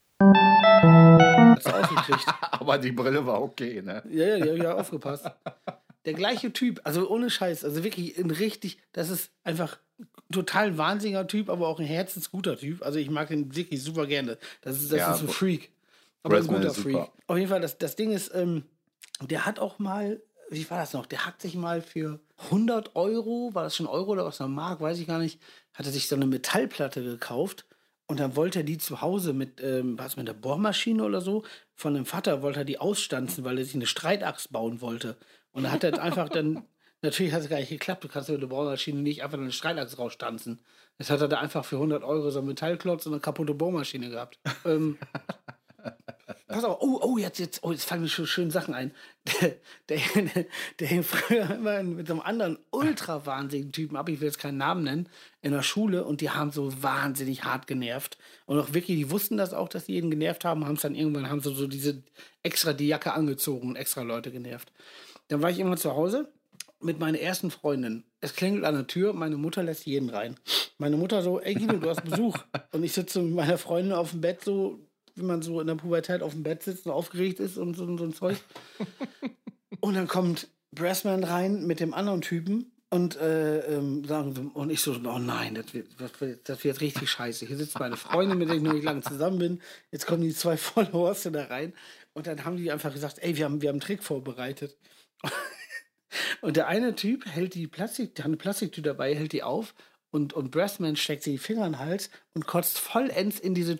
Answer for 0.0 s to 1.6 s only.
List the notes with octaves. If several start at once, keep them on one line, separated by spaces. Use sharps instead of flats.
G3
A5
E5
E3
F#5
A#3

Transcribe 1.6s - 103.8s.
hat es aufgekriegt. Aber die Brille war okay, ne? Ja, ja, ich ja aufgepasst. Der gleiche Typ, also ohne Scheiß, also wirklich ein richtig, das ist einfach ein total wahnsinniger Typ, aber auch ein herzensguter Typ. Also ich mag ihn wirklich super gerne. Das ist, das Ja, ist ein Freak. Aber ein Brassman guter. Freak. Auf jeden Fall, das, das Ding ist, ähm, der hat auch mal, wie war das noch? Der hat sich mal für 100 Euro, war das schon Euro oder was noch Mark, weiß ich gar nicht, hat er sich so eine Metallplatte gekauft und dann wollte er die zu Hause mit, ähm, was mit der Bohrmaschine oder so, von dem Vater wollte er die ausstanzen, weil er sich eine Streitaxt bauen wollte. Und dann hat er einfach dann, natürlich hat es gar nicht geklappt, du kannst mit der Bohrmaschine nicht einfach eine Streitaxt rausstanzen. Jetzt hat er da einfach für 100 Euro so einen Metallklotz und eine kaputte Bohrmaschine gehabt. ähm, Pass auf, oh, oh, jetzt, jetzt, oh, jetzt fallen mir schon schöne Sachen ein. Der, der, der hing früher immer mit so einem anderen ultra wahnsinnigen Typen ab, ich will jetzt keinen Namen nennen, in der Schule und die haben so wahnsinnig hart genervt. Und auch wirklich, die wussten das auch, dass die jeden genervt haben, haben es dann irgendwann, haben sie so diese extra die Jacke angezogen und extra Leute genervt. Dann war ich irgendwann zu Hause mit meiner ersten Freundin. Es klingelt an der Tür, meine Mutter lässt jeden rein. Meine Mutter so, ey Guido, du hast Besuch. Und ich sitze mit meiner Freundin auf dem Bett so wie man so in der Pubertät auf dem Bett sitzt und aufgeregt ist und so, so ein Zeug. und dann kommt Brassman rein mit dem anderen Typen und äh, ähm, sagen und ich so, oh nein, das wird, das wird, das wird richtig scheiße. Hier sitzt meine Freundin, mit der ich noch nicht lange zusammen bin. Jetzt kommen die zwei Followers da rein und dann haben die einfach gesagt, ey, wir haben, wir haben einen Trick vorbereitet. Und der eine Typ hält die Plastik, hat eine Plastiktüte dabei, hält die auf und, und Brassman steckt sich die Finger in den Hals und kotzt vollends in diese